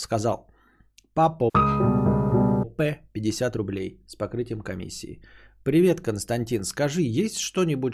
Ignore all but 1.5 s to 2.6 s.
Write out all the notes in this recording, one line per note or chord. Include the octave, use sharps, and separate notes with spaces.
C#2 D#6
B2 G3
C#2
B2 G3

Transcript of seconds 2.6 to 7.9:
П 50 рублей с покрытием комиссии. Привет, Константин. Скажи, есть что-нибудь,